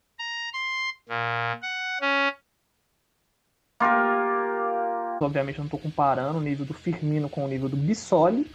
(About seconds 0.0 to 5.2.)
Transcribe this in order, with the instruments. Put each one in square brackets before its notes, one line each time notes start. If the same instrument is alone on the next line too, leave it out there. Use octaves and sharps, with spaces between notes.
[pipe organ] A#5
C6
A#2
F#5
C#4
[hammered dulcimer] A#3 F4 G4 A#4